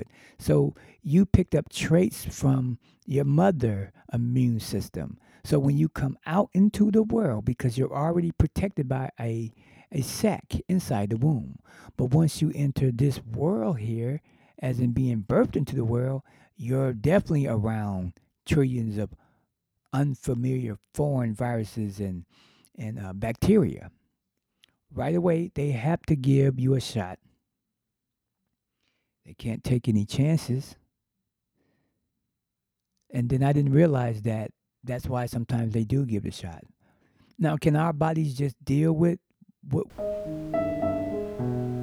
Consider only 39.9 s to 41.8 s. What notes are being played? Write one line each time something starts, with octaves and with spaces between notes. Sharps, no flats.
G#3 D#5
D#3
G2 E5
G2 E5
G#3
B2